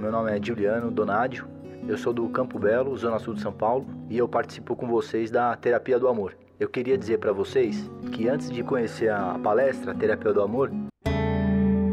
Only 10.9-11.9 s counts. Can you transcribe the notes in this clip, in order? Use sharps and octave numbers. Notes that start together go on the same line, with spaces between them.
E2 C#3 G3 A3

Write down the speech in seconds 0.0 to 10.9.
Meu nome é Juliano Donádio. Eu sou do Campo Belo, Zona Sul de São Paulo, e eu participo com vocês da Terapia do Amor. Eu queria dizer para vocês que antes de conhecer a palestra Terapia do Amor,